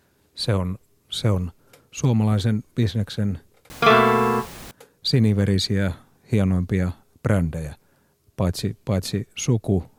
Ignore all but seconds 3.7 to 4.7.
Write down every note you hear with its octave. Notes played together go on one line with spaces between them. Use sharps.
B2 A3 A#3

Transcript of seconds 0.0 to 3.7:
Se on, se on suomalaisen bisneksen